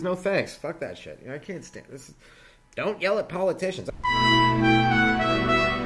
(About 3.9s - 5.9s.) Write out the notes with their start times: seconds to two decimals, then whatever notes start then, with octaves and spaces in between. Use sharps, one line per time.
4.04 B2 A3 E4 B5
4.63 G5
4.91 F#5
5.19 G3 B3 F#4 E5
5.48 E5